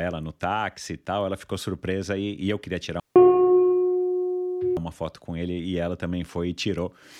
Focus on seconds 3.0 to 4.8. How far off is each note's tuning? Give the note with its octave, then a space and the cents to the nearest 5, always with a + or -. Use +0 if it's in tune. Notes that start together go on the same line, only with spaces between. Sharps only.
F#4 -35